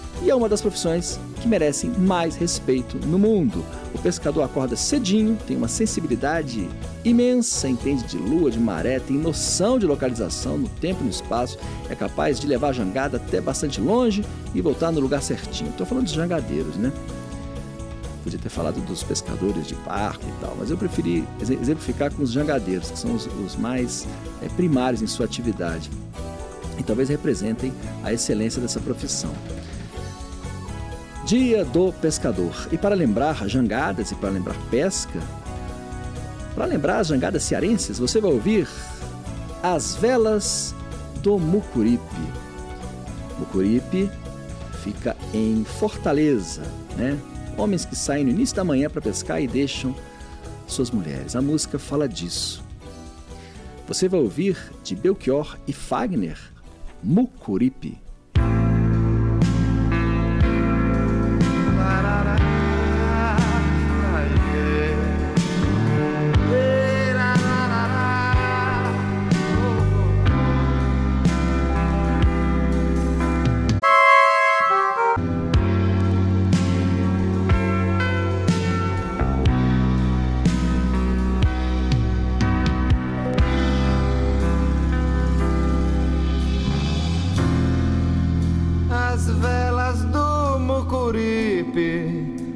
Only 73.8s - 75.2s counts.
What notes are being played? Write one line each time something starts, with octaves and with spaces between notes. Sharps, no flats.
C#5 E5 C6
G4
A#4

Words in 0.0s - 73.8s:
e é uma das profissões que merecem mais respeito no mundo. O pescador acorda cedinho, tem uma sensibilidade imensa, entende de lua, de maré, tem noção de localização no tempo e no espaço, é capaz de levar a jangada até bastante longe e voltar no lugar certinho. Estou falando dos jangadeiros, né? Podia ter falado dos pescadores de barco e tal, mas eu preferi exemplificar com os jangadeiros, que são os, os mais é, primários em sua atividade e talvez representem a excelência dessa profissão. Dia do Pescador. E para lembrar jangadas e para lembrar pesca, para lembrar as jangadas cearenses, você vai ouvir As Velas do Mucuripe. Mucuripe fica em Fortaleza, né? Homens que saem no início da manhã para pescar e deixam suas mulheres. A música fala disso. Você vai ouvir de Belchior e Fagner, Mucuripe.